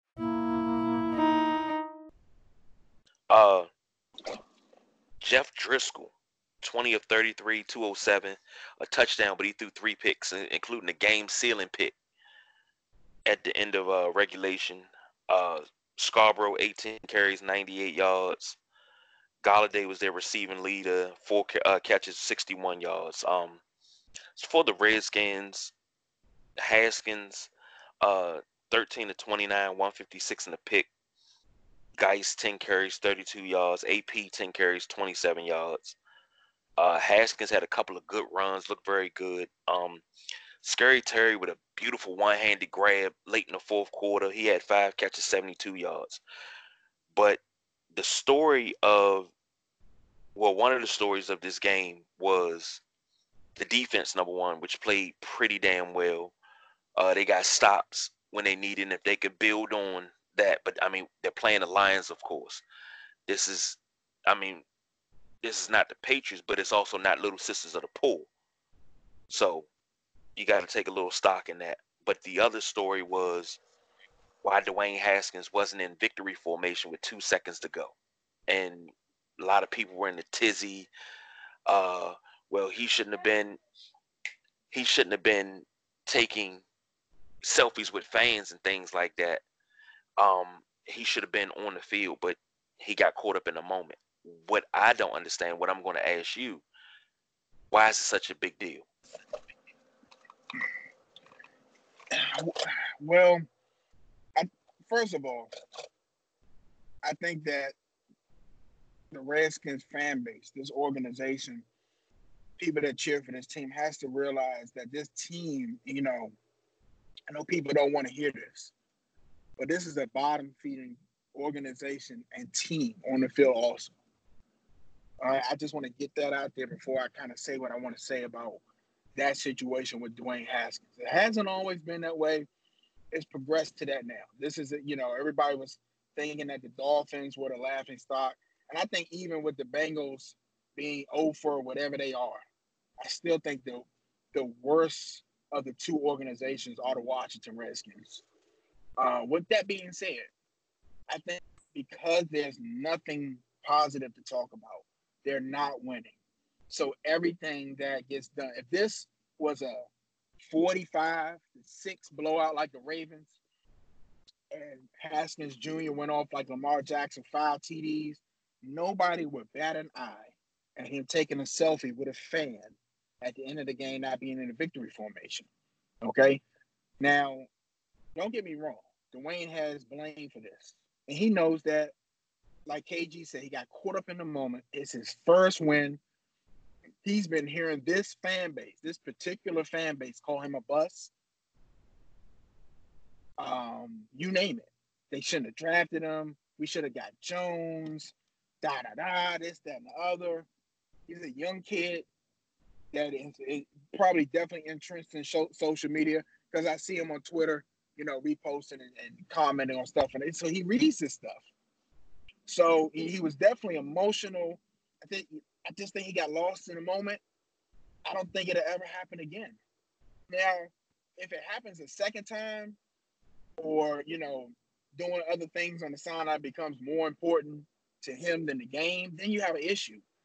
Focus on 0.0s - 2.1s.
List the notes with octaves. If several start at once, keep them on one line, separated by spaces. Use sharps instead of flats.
A#3 E4
D#4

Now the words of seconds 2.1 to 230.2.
Uh Jeff Driskel, 20 of 33, 207, a touchdown, but he threw three picks, including a game sealing pick at the end of uh, regulation. Uh, Scarbrough, 18 carries, 98 yards. Golladay was their receiving leader, four uh, catches, 61 yards. Um, for the Redskins, Haskins, uh, 13 to 29, 156 in the pick. Guice, 10 carries, 32 yards. AP, 10 carries, 27 yards. Uh, Haskins had a couple of good runs, looked very good. Um, Scary Terry with a beautiful one-handed grab late in the fourth quarter. He had five catches, 72 yards. But the story of well, one of the stories of this game was the defense number one, which played pretty damn well. Uh, they got stops when they needed, and if they could build on that. But I mean, they're playing the Lions, of course. This is, I mean, this is not the Patriots, but it's also not Little Sisters of the Pool. So you got to take a little stock in that. But the other story was why Dwayne Haskins wasn't in victory formation with two seconds to go. And a lot of people were in the tizzy. Uh, well, he shouldn't have been. He shouldn't have been taking selfies with fans and things like that. Um, he should have been on the field, but he got caught up in the moment. What I don't understand, what I'm going to ask you, why is it such a big deal? Well, first of all, I think that the Redskins fan base, this organization, people that cheer for this team has to realize that this team, you know, I know people don't want to hear this, but this is a bottom feeding organization and team on the field also. All right, I just want to get that out there before I kind of say what I want to say about that situation with Dwayne Haskins. It hasn't always been that way. It's progressed to that now. This is, you know, everybody was thinking that the Dolphins were the laughing stock. And I think even with the Bengals being over whatever they are, I still think the the worst of the two organizations are the Washington Redskins. Uh, with that being said, I think because there's nothing positive to talk about, they're not winning. So everything that gets done, if this was a 45 to 6 blowout like the Ravens, and Haskins Jr. went off like Lamar Jackson, five TDs, nobody would bat an eye at him taking a selfie with a fan at the end of the game, not being in a victory formation. Okay. Now, don't get me wrong. Dwayne has blame for this. And he knows that, like KG said, he got caught up in the moment. It's his first win. He's been hearing this fan base, this particular fan base, call him a bust. Um, you name it. They shouldn't have drafted him. We should have got Jones. Da da da. This, that, and the other. He's a young kid that is, is probably definitely entrenched in show, social media because I see him on Twitter, you know, reposting and, and commenting on stuff, and so he reads this stuff. So he, he was definitely emotional. I think I just think he got lost in the moment. I don't think it'll ever happen again. Now, if it happens a second time, or you know, doing other things on the sideline becomes more important to him than the game, then you have an issue.